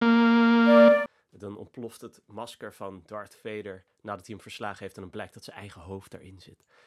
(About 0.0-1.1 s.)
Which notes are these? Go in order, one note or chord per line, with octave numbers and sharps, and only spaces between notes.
A#3
D5